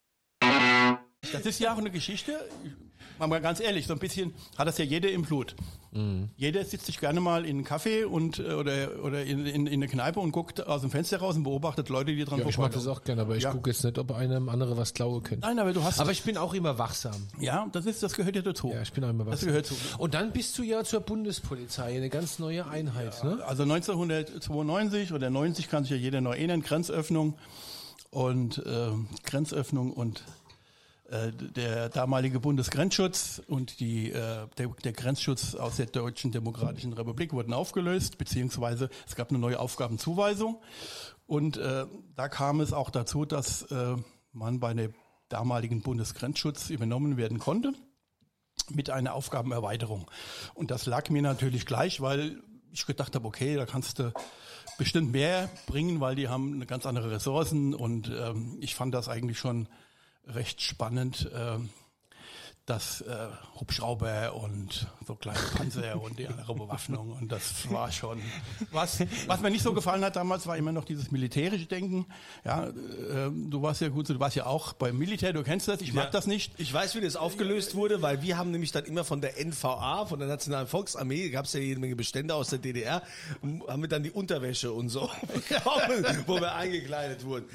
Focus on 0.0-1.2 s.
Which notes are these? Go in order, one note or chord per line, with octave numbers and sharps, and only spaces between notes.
B2
C#3
B2